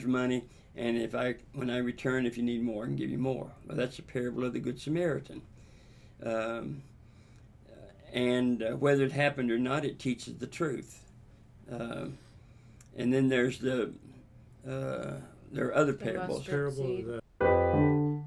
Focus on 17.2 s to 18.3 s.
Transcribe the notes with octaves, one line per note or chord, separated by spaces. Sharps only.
F2 G4 B4
D3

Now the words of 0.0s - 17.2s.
money, and if I when I return, if you need more, I can give you more. Well, that's the parable of the Good Samaritan. Um, and uh, whether it happened or not, it teaches the truth. Um and then there's the uh, there are other The parables. mustard Parable of